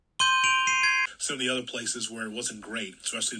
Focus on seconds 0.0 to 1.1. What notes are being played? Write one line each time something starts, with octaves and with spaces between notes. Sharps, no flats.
C6 G6 D#7 G7
D7 F7
C7 D#7
G#6 C7